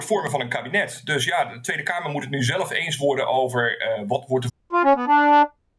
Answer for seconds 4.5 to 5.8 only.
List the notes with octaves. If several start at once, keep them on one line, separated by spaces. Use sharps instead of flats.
F4
C#4
B3
D4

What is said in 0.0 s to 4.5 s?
het vormen van een kabinet. Dus ja, de Tweede Kamer moet het nu zelf eens worden over wat wordt de